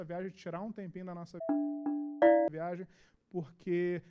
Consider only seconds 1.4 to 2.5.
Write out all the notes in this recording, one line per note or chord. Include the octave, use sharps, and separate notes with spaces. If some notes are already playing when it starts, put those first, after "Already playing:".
Already playing: E5
D4
D4
E4 D5 F5